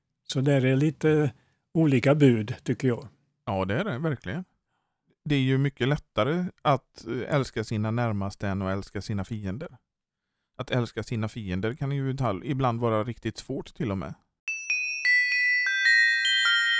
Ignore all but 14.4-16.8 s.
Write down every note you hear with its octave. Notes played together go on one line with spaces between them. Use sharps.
E7
D#7
B6
D#7
G6
A#6
G7
F6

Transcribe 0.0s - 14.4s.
Så där är lite olika bud tycker jag. Ja, det är det verkligen. Det är ju mycket lättare att eh, älska sina närmaste än att älska sina fiender. Att älska sina fiender kan ju ibland vara riktigt svårt till och med.